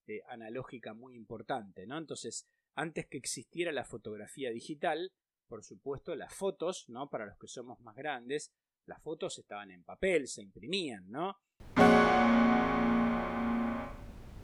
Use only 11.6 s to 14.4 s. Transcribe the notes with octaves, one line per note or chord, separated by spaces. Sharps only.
F2 A#2 G#3 F#4 C#5 F#5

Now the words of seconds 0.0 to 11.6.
analógica muy importante, ¿no? Entonces, antes que existiera la fotografía digital, por supuesto, las fotos, ¿no? Para los que somos más grandes, las fotos estaban en papel, se imprimían, ¿no?